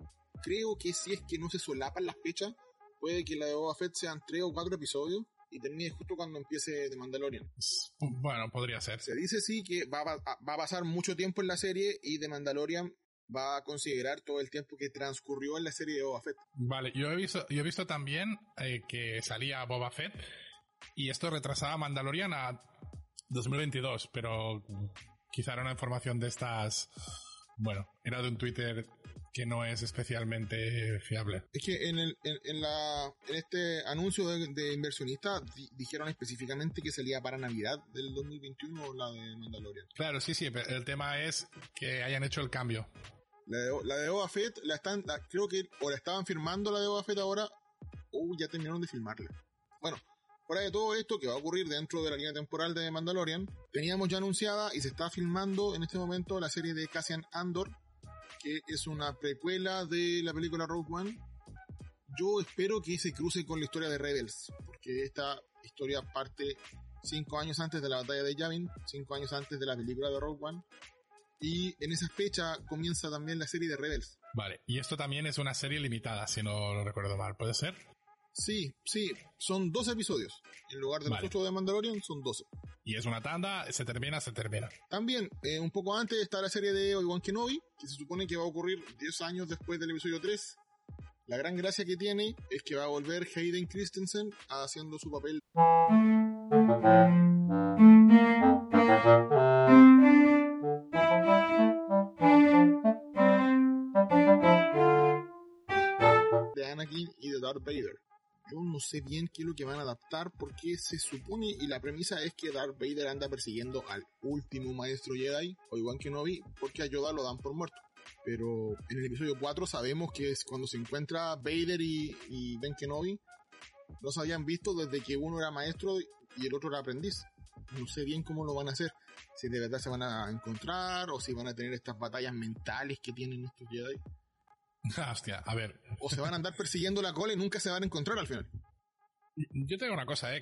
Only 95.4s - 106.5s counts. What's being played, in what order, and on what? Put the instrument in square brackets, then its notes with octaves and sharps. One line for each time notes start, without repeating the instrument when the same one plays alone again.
[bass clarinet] E3
[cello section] A3
[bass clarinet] D3 [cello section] A3
[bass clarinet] A#2
[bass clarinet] A2 [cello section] F3
[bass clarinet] G2
[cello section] A3
A#3
[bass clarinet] F2
[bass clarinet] G2 [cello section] A#3
[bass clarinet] A2
A#2
D3
C3
[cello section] C4
D4
[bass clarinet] D3
[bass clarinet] E3 [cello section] E4
[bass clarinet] F3
[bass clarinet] G3 [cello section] E4
[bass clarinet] A3
G3
[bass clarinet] E3 [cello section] D4
[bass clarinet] F3
A3
[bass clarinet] G3 [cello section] C4
[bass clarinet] G3
[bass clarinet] F3 [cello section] D4
[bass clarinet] G3
[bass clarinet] F3 [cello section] E4
[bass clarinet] D3 [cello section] F4
[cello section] G4
[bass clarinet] A#2 [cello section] A4
[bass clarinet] A#2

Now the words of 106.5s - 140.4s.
de Anakin y de Darth Vader. Yo no sé bien qué es lo que van a adaptar porque se supone y la premisa es que Darth Vader anda persiguiendo al último maestro Jedi, Obi-Wan Kenobi, porque a Yoda lo dan por muerto. Pero en el episodio 4 sabemos que es cuando se encuentra Vader y, Ben Kenobi, no se habían visto desde que uno era maestro y el otro era aprendiz. No sé bien cómo lo van a hacer. Si de verdad se van a encontrar o si van a tener estas batallas mentales que tienen estos Jedi. Hostia, a ver. O se van a andar persiguiendo la cola y nunca se van a encontrar al final. Yo tengo una cosa, ¿eh?